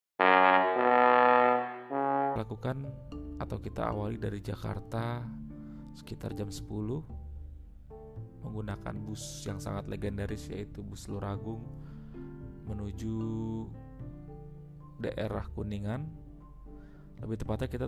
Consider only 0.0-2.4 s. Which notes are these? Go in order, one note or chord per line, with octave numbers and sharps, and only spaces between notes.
F#2
B2
C#3